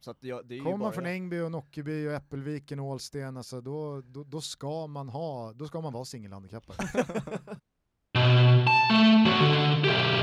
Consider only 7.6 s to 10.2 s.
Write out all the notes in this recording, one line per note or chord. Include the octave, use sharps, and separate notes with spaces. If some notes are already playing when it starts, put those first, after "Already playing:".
B2
A5
A3
E3 F#4
D3
B1 G4